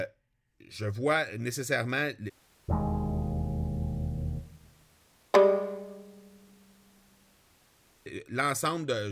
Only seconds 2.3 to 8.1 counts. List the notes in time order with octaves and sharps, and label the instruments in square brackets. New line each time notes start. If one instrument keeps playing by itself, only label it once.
[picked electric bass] E1 D#2 G#3
[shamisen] G3 G#3